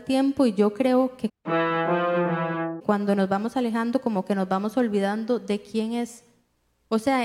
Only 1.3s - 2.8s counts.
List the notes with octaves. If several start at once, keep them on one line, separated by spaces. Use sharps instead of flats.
E3
F3
E3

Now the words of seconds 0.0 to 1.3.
tiempo y yo creo que